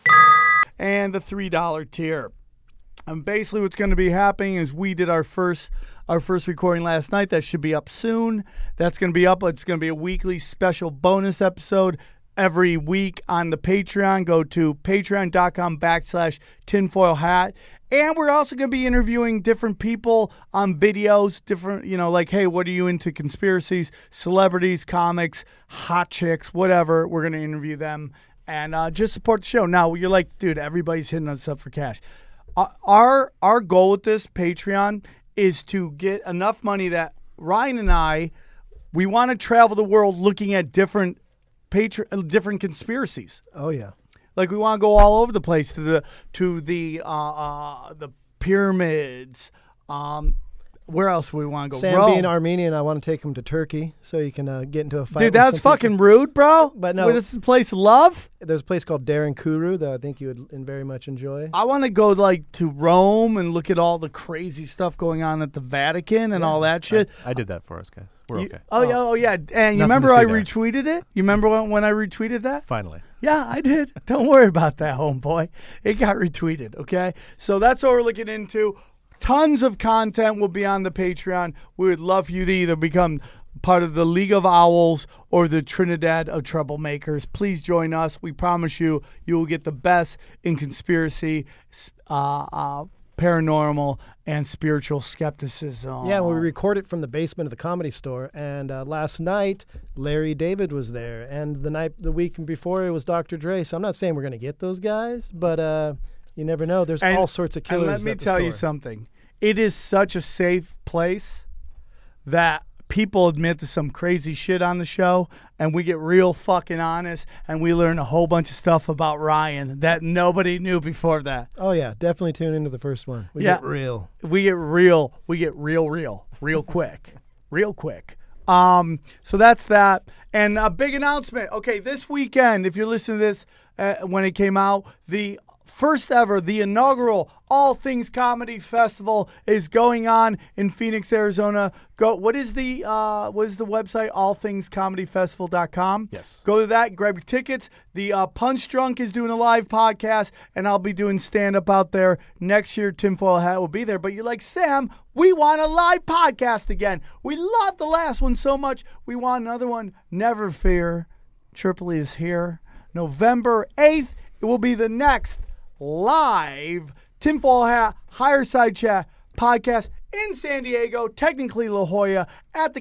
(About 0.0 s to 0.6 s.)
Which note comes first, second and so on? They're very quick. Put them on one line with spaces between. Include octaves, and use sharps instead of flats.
B6 D#6 G#6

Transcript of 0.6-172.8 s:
and the three dollar tier. And basically, what's going to be happening is we did our first our first recording last night. That should be up soon. That's going to be up. It's going to be a weekly special bonus episode every week on the Patreon. Go to patreon.com backslash tinfoil hat. And we're also going to be interviewing different people on videos, different, you know, like, hey, what are you into conspiracies, celebrities, comics, hot chicks, whatever. We're going to interview them and uh, just support the show. Now, you're like, dude, everybody's hitting us up for cash. Uh, our our goal with this Patreon is to get enough money that Ryan and I we want to travel the world looking at different uh, different conspiracies. Oh yeah. Like we want to go all over the place to the to the uh, uh, the pyramids. Um, where else we want to go? Sam Rome. being Armenian, I want to take him to Turkey so he can uh, get into a fight. Dude, that's fucking people. rude, bro. But no. Wait, this is the place of love. There's a place called Derinkuyu that I think you would very much enjoy. I want to go like to Rome and look at all the crazy stuff going on at the Vatican and all that shit. I did that for us, guys. We're You- okay. oh yeah, oh yeah. And you remember I there. retweeted it? You remember when, when I retweeted that? Finally. Yeah, I did. Don't worry about that, homeboy. It got retweeted. Okay, so that's what we're looking into. Tons of content will be on the Patreon. We would love for you to either become part of the League of Owls or the Trinidad of Troublemakers. Please join us. We promise you, you will get the best in conspiracy, uh, uh, paranormal, and spiritual skepticism. Yeah, we record it from the basement of the comedy store. And uh, last night, Larry David was there, and the night, the week before, it was Dr. Dre. So I'm not saying we're gonna get those guys, but uh, you never know. There's And- all sorts of killers. And let me at the tell you something. It is such a safe place that people admit to some crazy shit on the show, and we get real fucking honest, and we learn a whole bunch of stuff about Ryan that nobody knew before that. Oh yeah, definitely tune into the first one. We Yeah. get real. We get real. We get real, real, real quick, real quick. Um, so that's that. And a big announcement. Okay, this weekend, if you're listening to this uh, when it came out, the first ever, the inaugural All Things Comedy Festival is going on in Phoenix, Arizona. Go. What is the uh, what is the website? AllThingsComedyFestival.com. Yes. Go to that, grab your tickets. The uh, Punch Drunk is doing a live podcast, and I'll be doing stand up out there next year. Tinfoil Hat will be there. But you're like, Sam, we want a live podcast again. We loved the last one so much. We want another one. Never fear. Tripoli is here. November 8th, it will be the next live Tinfoil Hat Higher Side Chat podcast in San Diego, technically La Jolla, at the